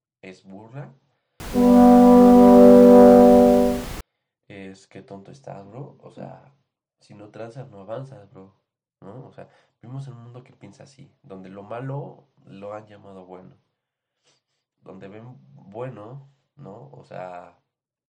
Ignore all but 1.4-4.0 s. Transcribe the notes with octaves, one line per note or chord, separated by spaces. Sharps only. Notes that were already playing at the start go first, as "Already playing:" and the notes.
G3 B3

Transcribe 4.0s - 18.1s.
es que tonto estás, bro. O sea, si no transas, no avanzas, bro. ¿No? O sea, vivimos en un mundo que piensa así, donde lo malo lo han llamado bueno. Donde ven bueno, ¿no? O sea,